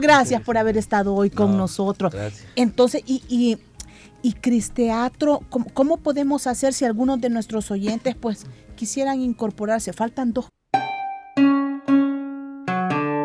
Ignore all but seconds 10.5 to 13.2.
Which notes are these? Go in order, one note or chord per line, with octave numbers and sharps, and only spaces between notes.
G5
C#4
C#4
F#3
D3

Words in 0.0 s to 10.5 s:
gracias por haber estado hoy con nosotros. Entonces, y, y, y Cristeatro, ¿cómo, ¿cómo podemos hacer si algunos de nuestros oyentes pues quisieran incorporarse? Faltan dos